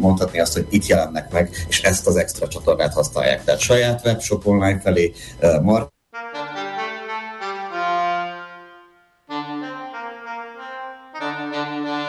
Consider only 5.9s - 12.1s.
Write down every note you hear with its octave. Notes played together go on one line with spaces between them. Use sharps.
A#3
D3 D4
G3 G4
A3 A4
A3 A4
G3 G4
F3 F4
D3 D4
C4
A#3
A#3
C4
D#4
D3 D4
D3 D4
D3 D4